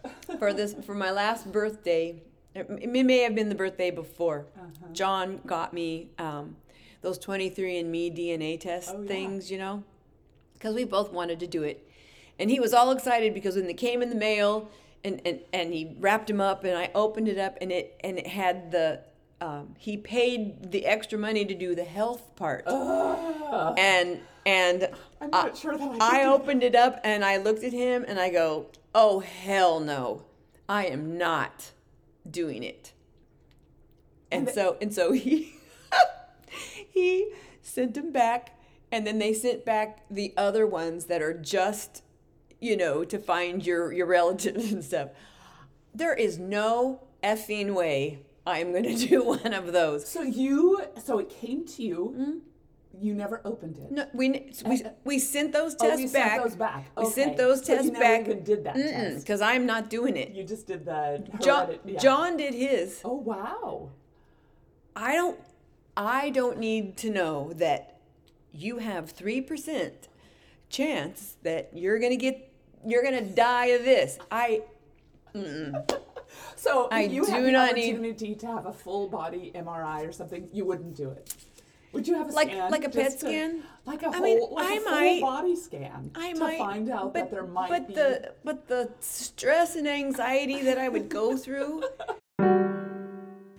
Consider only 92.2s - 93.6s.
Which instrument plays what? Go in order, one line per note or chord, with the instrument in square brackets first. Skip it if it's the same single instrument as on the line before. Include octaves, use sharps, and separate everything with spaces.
[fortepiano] G3 F#4